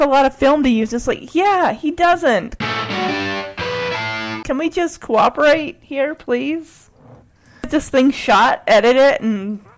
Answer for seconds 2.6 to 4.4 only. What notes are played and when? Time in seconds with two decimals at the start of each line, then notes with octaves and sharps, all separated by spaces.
2.61 G#2 A3
2.90 G3 F#4
3.09 D4 G4
3.59 F2 B4
3.92 E4 A5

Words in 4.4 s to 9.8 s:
Can we just cooperate here, please? Get this thing shot, edit it, and